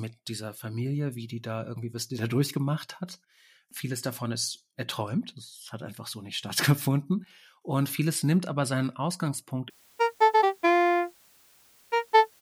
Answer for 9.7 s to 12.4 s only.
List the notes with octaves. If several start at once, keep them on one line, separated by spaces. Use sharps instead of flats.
A#4
A4
A4
G4
F4
A#4
A4